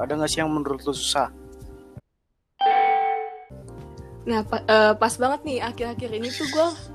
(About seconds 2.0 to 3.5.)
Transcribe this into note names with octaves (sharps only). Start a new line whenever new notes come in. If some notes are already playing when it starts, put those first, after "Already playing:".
A4 F#5 G5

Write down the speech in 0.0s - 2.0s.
Ada nggak sih yang menurut lu susah?